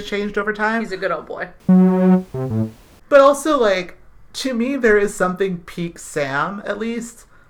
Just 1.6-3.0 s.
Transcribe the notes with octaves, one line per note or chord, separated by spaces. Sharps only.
F#3
C3
A2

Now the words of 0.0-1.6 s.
changed over time. He's a good old boy.